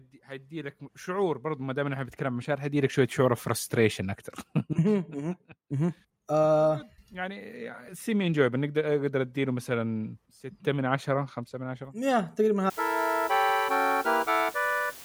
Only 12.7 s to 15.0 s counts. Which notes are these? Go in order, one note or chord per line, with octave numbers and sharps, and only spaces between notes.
E4 A4 A#4 E5
G4 A4 C#5 G5 B5
C#4 F#4 A4 G5
A#3 E4 G4 A#4 B4 F6
E4 A4 E5 F#5 D6 F6
B4 D5